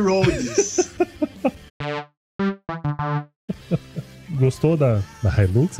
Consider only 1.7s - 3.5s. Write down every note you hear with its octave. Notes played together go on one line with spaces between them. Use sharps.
D3
G3
E3
D3
D3